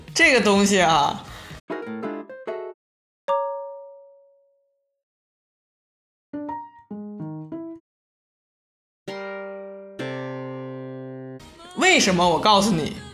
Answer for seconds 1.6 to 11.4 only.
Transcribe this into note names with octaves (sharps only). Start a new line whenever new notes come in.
D#4 E4 F#4 G#4 A#4 C5
A2 A#4
G#3 D4 E4 F4 G4 A4
C5
F#4 G#4 A4 D#5 E5
C#5 A#5 D6
D4
A#5
G#3
D#3
E4
G3 A#4 A#5 C6
C3 A4 C5 D5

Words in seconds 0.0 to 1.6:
这个东西啊，